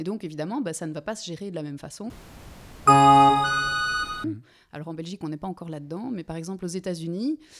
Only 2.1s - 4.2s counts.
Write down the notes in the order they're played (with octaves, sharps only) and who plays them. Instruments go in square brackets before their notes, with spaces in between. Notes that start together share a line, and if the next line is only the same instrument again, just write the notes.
[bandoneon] C#3 G#4 [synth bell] D#6
[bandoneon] F#6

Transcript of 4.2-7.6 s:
Mmh. Alors, en Belgique, on n'est pas encore là-dedans, mais par exemple, aux États-Unis,